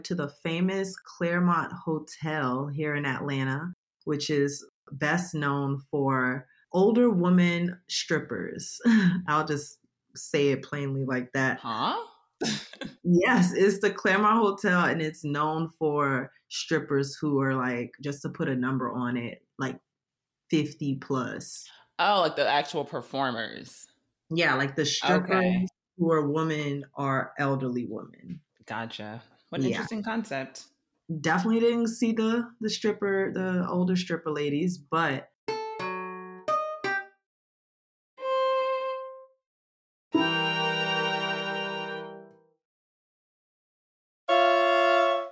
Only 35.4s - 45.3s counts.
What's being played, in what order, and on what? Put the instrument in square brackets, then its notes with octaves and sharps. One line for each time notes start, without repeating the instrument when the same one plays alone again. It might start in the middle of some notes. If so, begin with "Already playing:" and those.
[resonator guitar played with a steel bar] A4
F#3
D#5
G4
[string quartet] C5
[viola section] E3 A#4 G5 [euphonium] G3 [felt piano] E4 [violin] A#5
[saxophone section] F4 C#5 E5 F5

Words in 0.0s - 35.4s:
to the famous Clermont Hotel here in Atlanta, which is best known for older woman strippers. I'll just say it plainly like that. Huh? yes, it's the Clermont Hotel and it's known for strippers who are like just to put a number on it, like 50 plus. Oh, like the actual performers. Yeah, like the strippers okay who are women are elderly women. Gotcha. What an yeah. interesting concept. Definitely didn't see the the stripper, the older stripper ladies, but